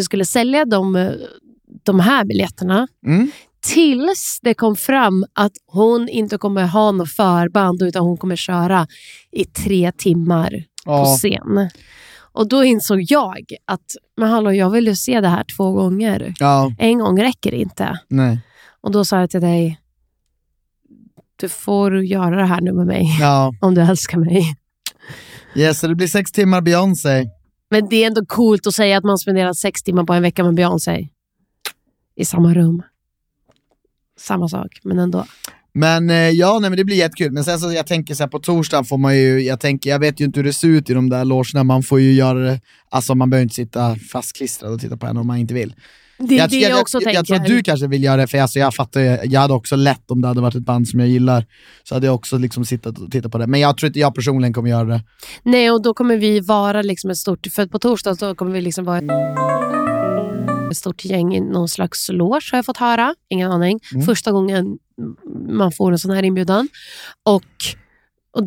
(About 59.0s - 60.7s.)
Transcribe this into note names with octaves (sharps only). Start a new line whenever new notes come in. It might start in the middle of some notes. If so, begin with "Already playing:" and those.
Already playing: D3
C4 E5
D3
C4 C5
C#5
B3
D5
D4 D#5
A#2 E5
F#3
G#3
B2
C#4 D5